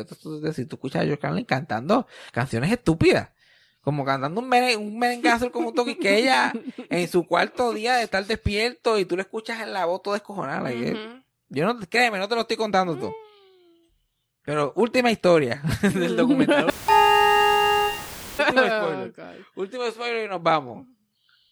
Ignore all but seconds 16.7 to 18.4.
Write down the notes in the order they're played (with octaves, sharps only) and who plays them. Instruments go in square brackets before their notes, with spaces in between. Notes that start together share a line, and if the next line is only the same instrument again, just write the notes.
[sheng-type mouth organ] G#4 A#5 [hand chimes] A5